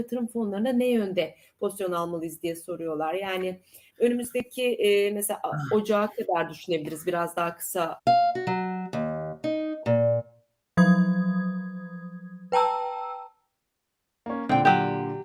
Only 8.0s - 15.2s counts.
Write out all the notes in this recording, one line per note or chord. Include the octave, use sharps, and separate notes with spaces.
F5
F#4
F#3
D#2
D#4
A#2
F3 F#3 D#6 G#6
B4 G5 A5 A#5 E6
A#3 C#4
A#2 D3 C4 G5
F#3 G4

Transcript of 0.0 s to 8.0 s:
yatırım fonlarına ne yönde pozisyon almalıyız diye soruyorlar. Yani önümüzdeki e, mesela ocağa kadar düşünebiliriz biraz daha kısa